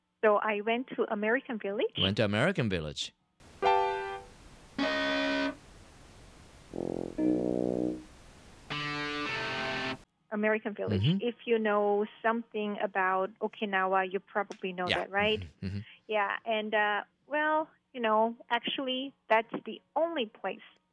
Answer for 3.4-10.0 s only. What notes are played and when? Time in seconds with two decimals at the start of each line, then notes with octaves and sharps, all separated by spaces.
3.62 G4 B4 F5 G5 A5
4.79 C#4 D#5
6.72 F1
7.18 B1 D#4
8.72 D3
9.26 C3 A3